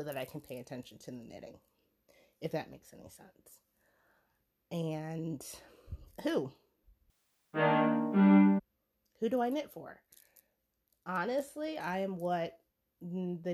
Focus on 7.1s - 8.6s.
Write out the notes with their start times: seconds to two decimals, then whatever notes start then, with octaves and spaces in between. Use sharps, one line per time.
7.55 D#3 A#3 D4
8.13 G3 D4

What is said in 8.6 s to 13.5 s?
Who do I knit for? Honestly, I am what the